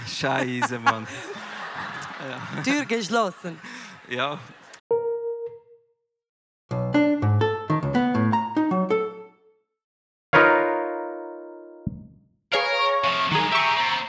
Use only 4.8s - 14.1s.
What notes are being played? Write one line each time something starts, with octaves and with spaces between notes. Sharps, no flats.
A#4
B1
D4
G#2
A4
D#3
C#2
B3
A2
A#5
D#4
F#3
A4
D#4 F4 A#4 B4 C#5 F5
G#4 A#4 B4 C#5 F5
C#6
C3 F3
D#3 F#3 G#3 G#4 A#5
G4 G#4 E5 C#6
B3 C4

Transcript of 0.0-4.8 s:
Scheiße, Mann. Ja. Tür geschlossen. Ja,